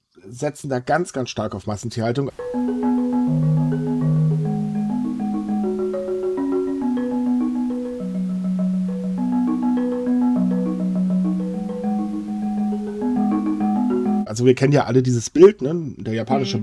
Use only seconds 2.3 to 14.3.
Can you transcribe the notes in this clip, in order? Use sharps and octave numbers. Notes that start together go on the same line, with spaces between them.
B4
B3
G#4
B3
B4
B3
D#3
D#3
B3
G#4
B3
D#3
D#3
G#4
G#3
G#3
G#3
B3
D#4
G#3
D#4
G#3
F#4
F#4
C#5
F#4
F#4
C#4
F#4
C#4
B3
B4
B3
B3
D#4
B3
B4
B4
F#3
F#3
F#3
F#3
F#3
F#3
B4
F#3
B3
B3
D#4
B3
B4
B4
B3
B3
F#3
B4
D#4
F#3
F#3
F#3
D#4
B4
G#3
B4
G#3
D#4
D#4
G#3
G#3
G#3
G#4
G#4
B3
G#3
D#4
D#4
G#3
B3
F#4
G#3